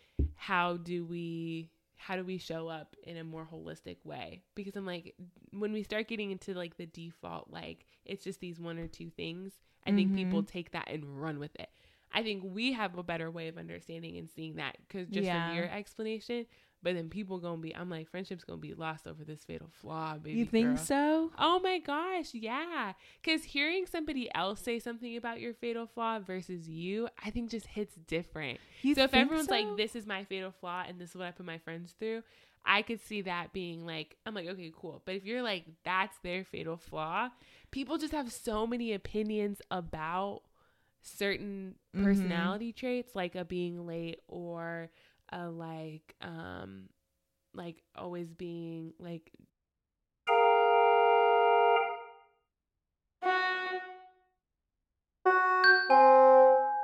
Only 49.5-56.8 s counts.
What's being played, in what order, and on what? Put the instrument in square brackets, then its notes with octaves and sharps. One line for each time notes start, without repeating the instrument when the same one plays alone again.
[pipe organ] G#4 A#4 F5 G5 A#5
[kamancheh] F#4
[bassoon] F#4
[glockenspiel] G6
[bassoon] C4 [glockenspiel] G#5